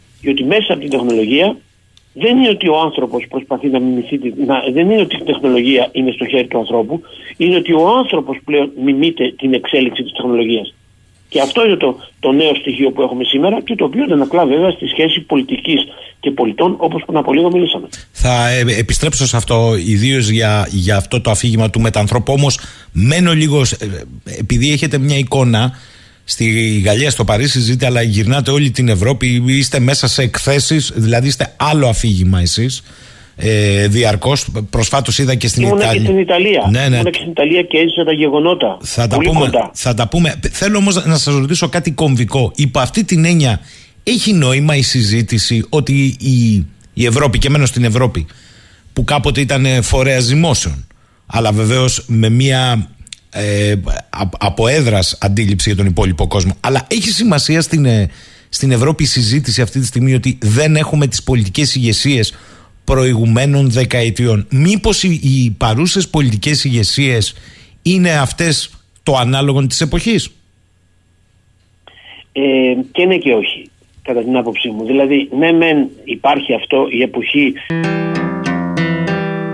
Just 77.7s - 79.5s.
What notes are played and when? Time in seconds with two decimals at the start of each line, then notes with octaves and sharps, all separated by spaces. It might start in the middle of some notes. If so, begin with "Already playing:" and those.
Already playing: E3
77.84 G3
78.15 F2
78.46 F2
78.77 E3
79.07 G3